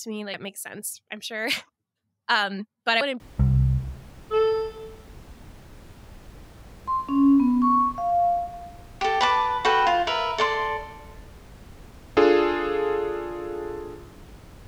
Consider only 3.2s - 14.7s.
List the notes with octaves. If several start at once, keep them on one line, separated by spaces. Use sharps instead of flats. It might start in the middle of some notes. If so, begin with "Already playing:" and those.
C2
A4
C6
C#4
B3
C#6
F5
G4 A4
B4 A5 D6
F#4 A4 B4 G5
F4
A#4 B4 E5
A4 D5 C6
D4 F4 G#4 A4